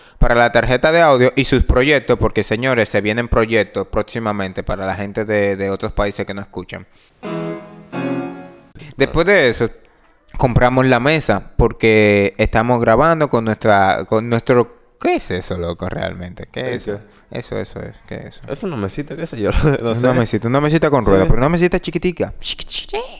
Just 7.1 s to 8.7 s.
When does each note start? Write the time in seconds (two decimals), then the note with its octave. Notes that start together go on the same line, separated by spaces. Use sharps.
7.23 E3 G#3 B3
7.93 C3 F3 A#3 C#4 F#4